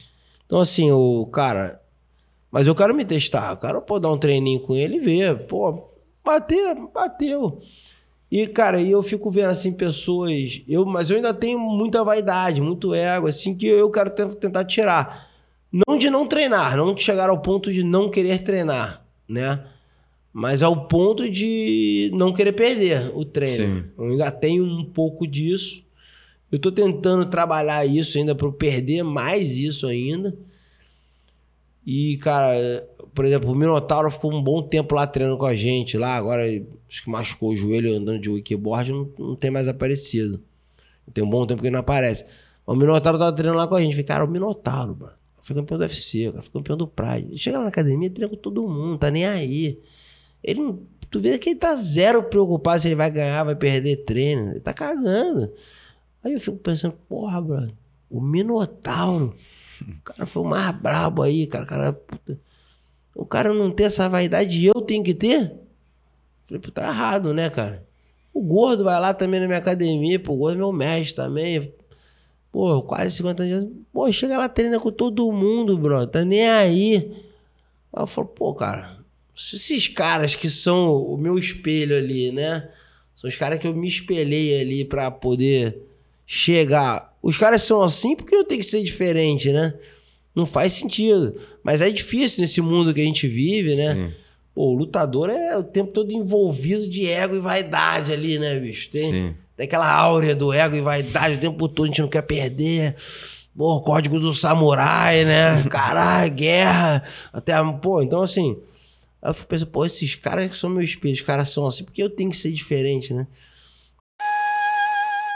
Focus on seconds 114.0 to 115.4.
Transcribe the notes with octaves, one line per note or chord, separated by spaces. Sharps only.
G#5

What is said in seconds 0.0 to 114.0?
Então, assim, o cara, mas eu quero me testar. Eu quero pô, dar um treininho com ele e ver. Pô, bateu, bateu. E, cara, eu fico vendo, assim, pessoas... Eu, mas eu ainda tenho muita vaidade, muito ego, assim, que eu quero tentar tirar. Não de não treinar, não de chegar ao ponto de não querer treinar, né? Mas ao ponto de não querer perder o treino. Sim. Eu ainda tenho um pouco disso. Eu tô tentando trabalhar isso ainda para perder mais isso ainda. E, cara, por exemplo, o Minotauro ficou um bom tempo lá treinando com a gente. Lá, agora acho que machucou o joelho andando de wakeboard, não, não tem mais aparecido. Tem um bom tempo que ele não aparece. O Minotauro tava treinando lá com a gente. Falei, cara, o Minotauro, mano. Foi campeão do UFC, cara. Foi campeão do Pride. Chega lá na academia, treina com todo mundo, tá nem aí. Ele. Tu vê que ele tá zero preocupado se ele vai ganhar, vai perder treino. Ele tá cagando. Aí eu fico pensando, porra, brother, o Minotauro o cara foi o mais brabo aí, cara. O cara, puta, o cara não tem essa vaidade e eu tenho que ter? Tá errado, né, cara? O gordo vai lá também na minha academia, pô, o gordo é meu mestre também. Pô, quase 50 anos. Pô, chega lá, treina com todo mundo, bro. Tá nem aí. Aí eu falo, pô, cara, esses caras que são o meu espelho ali, né? São os caras que eu me espelhei ali para poder chegar os caras são assim porque eu tenho que ser diferente, né? Não faz sentido. Mas é difícil nesse mundo que a gente vive, né? Sim. Pô, o lutador é o tempo todo envolvido de ego e vaidade ali, né, bicho? Tem, tem aquela áurea do ego e vaidade o tempo todo, a gente não quer perder. Pô, código do samurai, né? Caralho, guerra. Até, pô, então assim. Aí eu fico pensando, pô, esses caras que são meus espelhos, os caras são assim, porque eu tenho que ser diferente, né?